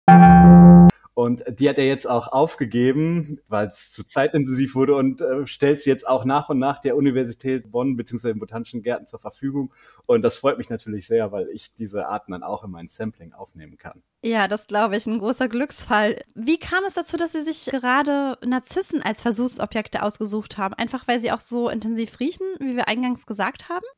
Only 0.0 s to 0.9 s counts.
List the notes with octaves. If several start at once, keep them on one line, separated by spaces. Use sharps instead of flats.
F3 G5
D2
F3
F3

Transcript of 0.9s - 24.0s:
und die hat er jetzt auch aufgegeben, weil es zu zeitintensiv wurde und äh, stellt sie jetzt auch nach und nach der Universität Bonn bzw. den Botanischen Gärten zur Verfügung. Und das freut mich natürlich sehr, weil ich diese Arten dann auch in mein Sampling aufnehmen kann. Ja, das glaube ich, ein großer Glücksfall. Wie kam es dazu, dass Sie sich gerade Narzissen als Versuchsobjekte ausgesucht haben? Einfach weil sie auch so intensiv riechen, wie wir eingangs gesagt haben?